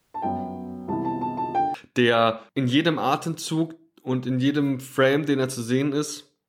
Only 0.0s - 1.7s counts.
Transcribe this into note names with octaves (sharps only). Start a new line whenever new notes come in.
A5
G1 F#2 F#3 B3 G5
C2 C3 E3 B3 E4 A5
A5
A5
A5
D3 G5